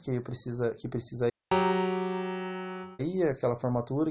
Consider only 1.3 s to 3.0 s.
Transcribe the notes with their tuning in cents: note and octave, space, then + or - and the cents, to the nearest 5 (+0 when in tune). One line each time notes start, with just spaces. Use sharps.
F#3 +0 G4 +0 A#5 +0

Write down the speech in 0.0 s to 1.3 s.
que precisa, que precisa